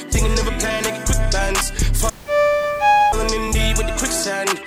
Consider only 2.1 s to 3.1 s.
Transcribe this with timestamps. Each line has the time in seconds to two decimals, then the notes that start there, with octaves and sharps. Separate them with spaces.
2.28 D5
2.81 G#5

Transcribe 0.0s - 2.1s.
Thinking of a plan to